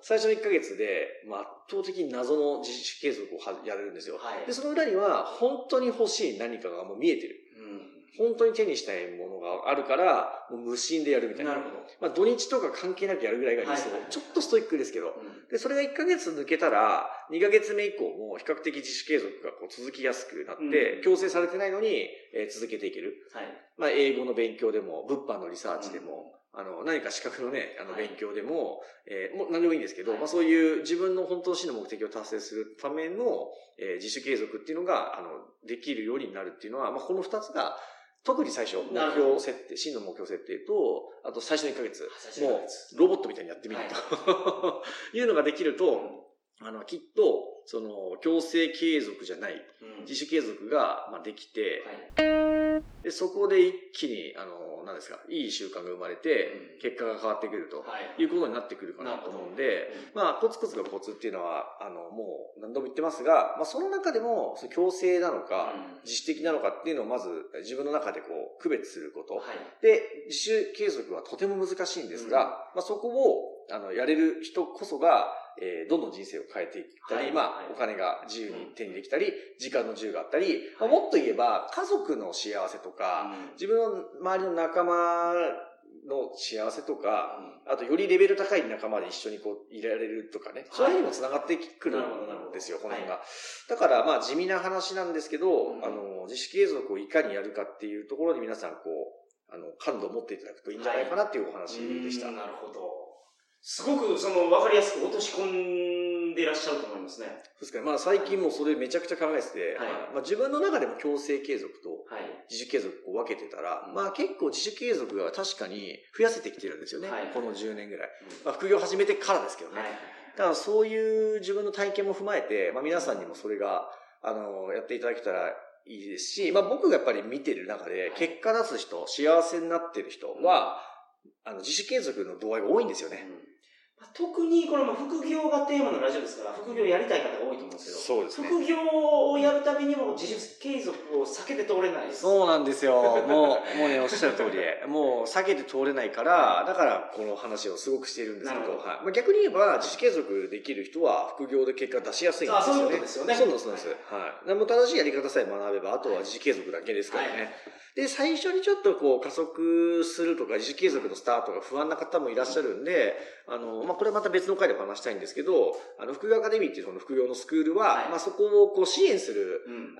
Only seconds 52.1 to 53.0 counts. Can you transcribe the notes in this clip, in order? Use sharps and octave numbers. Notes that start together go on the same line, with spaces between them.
D#4 D#5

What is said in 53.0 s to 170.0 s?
で、そこで一気に、あの、何ですか、いい習慣が生まれて、うん。結果が変わってくるとはい。い。うことになってくるかなと思うんで、まあ、コツコツがコツっていうのは、あの、もう何度も言ってますが、まあ、その中でも、その強制なのか、うん。自主的なのかっていうのをまず自分の中でこう、区別すること。はい。で、自主継続はとても難しいんですが、うん。まあ、そこを、あの、やれる人こそが、えーどんどん人生を変えていったり、まあ、はい。はいお金が自由に手にできたり、時間の自由があったり、まあ、もっと言えば、家族の幸せとか、うん。自分の周りの仲間の幸せとか、あと、よりレベル高い仲間で一緒にこう、いられるとかね。それにも繋がってくるんですよ、この辺はが。だから、まあ、地味な話なんですけど、うん。あの、自主継続をいかにやるかっていうところに皆さん、こう、あの、感度を持っていただくといいんじゃないかなっていうお話でした。うん。なるほど。すごく、その、わかりやすく落とし込んでいらっしゃると思いますね。そうですかね。まあ、最近もうそれめちゃくちゃ考えてて、はいまあ、自分の中でも強制継続とはい。自主継続を分けてたら、うんまあ結構自主継続が確かに増やせてきてるんですよね。はいこの10年ぐらい。まあ、副業始めてからですけどね。はい。だからそういう自分の体験も踏まえて、まあ皆さんにもそれが、あの、やっていただけたらいいですし、まあ僕がやっぱり見てる中で、結果出す人、幸せになってる人は、あの、自主継続の度合いが多いんですよね。うんまあ特にこれも副業がテーマのラジオですから、副業やりたい方が多いと思うんですけど、そうですね副業をやるたびにも自主継続を避けて通れないです。そうなんですよ。もう、もうね、おっしゃる通りで、もう避けて通れないから、だからこの話をすごくしているんですけど、どはいまあ、逆に言えば、自主継続できる人は副業で結果出しやすいんですよね。あそういうことですよねそうなんです、そうなんです。はい。でもう正しいやり方さえ学べば、あとは自主継続だけですからね。はいで、最初にちょっとこう加速するとか、自主継続のスタートが不安な方もいらっしゃるんで、あの、まあ、これまた別の回でも話したいんですけど、あの、副業アカデミーっていうその副業のスクールは、はいまあ、そこをこう支援するうん。